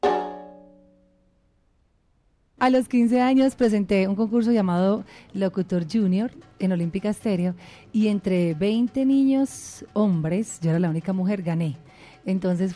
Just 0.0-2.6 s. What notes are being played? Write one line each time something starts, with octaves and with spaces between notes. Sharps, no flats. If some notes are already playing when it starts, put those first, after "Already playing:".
F#3 D4 G#4